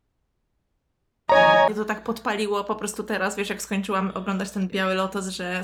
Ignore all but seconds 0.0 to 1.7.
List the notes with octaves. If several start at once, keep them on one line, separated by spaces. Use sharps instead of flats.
C#5 D#5 G#5 A#5